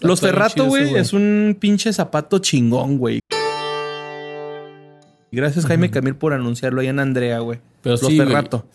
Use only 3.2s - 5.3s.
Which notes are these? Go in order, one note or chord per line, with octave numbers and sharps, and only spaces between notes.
D3 G4 A4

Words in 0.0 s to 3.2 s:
Los Ferrato, güey, es un pinche zapato chingón, güey.